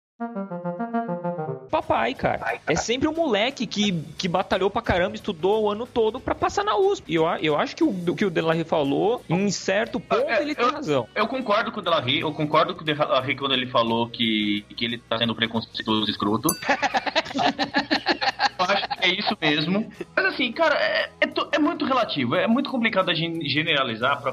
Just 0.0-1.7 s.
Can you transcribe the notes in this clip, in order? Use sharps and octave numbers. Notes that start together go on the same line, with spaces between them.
A#3
G3
F3
F3
A#3
A#3
F3
F3
D#3
C3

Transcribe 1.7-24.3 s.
papai, cara. É sempre um moleque que, que batalhou pra caramba, estudou o ano todo pra passar na USP. E eu, eu acho que o, o que o Delarry falou, em certo ponto, É, ele tem eu- razão. Eu concordo com o Delarry, eu concordo com o Delarry quando ele falou que, que ele tá sendo preconceituoso e escroto. eu acho que é isso mesmo. Mas assim, cara, é, é é muito relativo, é muito complicado a gente generalizar pra